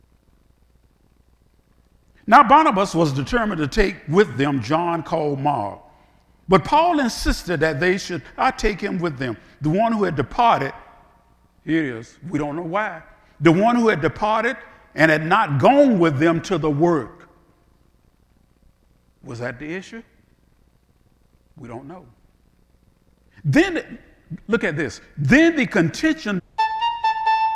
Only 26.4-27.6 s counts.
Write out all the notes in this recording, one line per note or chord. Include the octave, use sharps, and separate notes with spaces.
A5
A#5
A5
A5